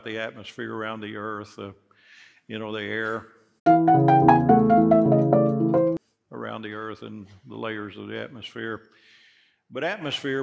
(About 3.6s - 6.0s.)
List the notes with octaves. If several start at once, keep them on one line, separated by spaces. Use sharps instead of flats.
E3 F5
F#5
C#3
G5
E2
G#5
A3 F#5
F5
E3
E5
C#3
D#5
A3 D5
E3
C5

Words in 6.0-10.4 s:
around the earth and the layers of the atmosphere. But atmosphere